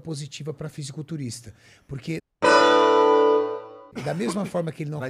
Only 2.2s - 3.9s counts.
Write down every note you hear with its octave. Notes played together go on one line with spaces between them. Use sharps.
A2 D4 B4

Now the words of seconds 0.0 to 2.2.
positiva para fisiculturista. Porque,